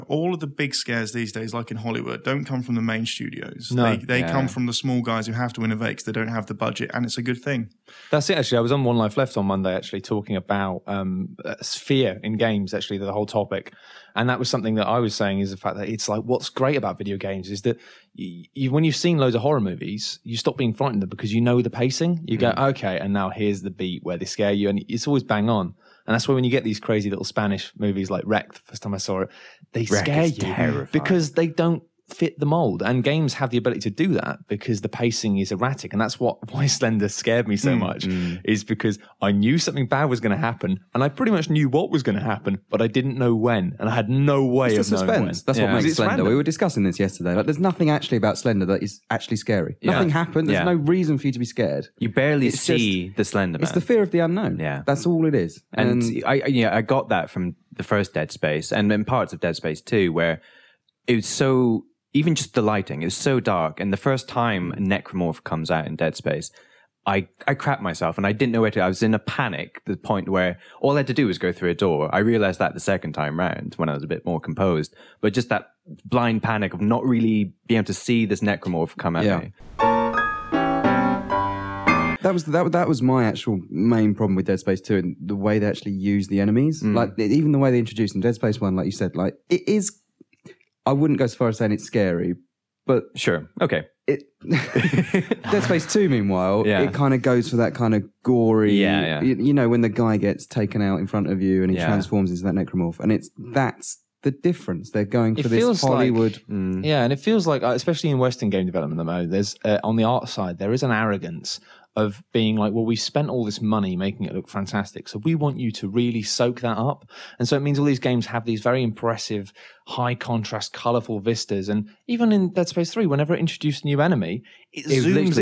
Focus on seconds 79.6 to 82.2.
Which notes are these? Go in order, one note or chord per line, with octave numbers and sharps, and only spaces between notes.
A#2 A#4 C#5 A5 C#6
D#6 G#6
E3 C#4 G4
B2 G3 C4 C#4
G2 B5
A1 E2 D6 C7 D#7